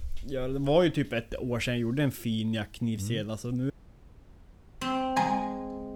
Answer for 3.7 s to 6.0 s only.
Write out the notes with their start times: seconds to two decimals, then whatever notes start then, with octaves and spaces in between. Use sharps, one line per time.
4.81 C4
5.17 G#3 G#5 A#5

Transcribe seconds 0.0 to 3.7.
göra. Det var ju typ ett år sedan jag gjorde en fin jackkniv senast och nu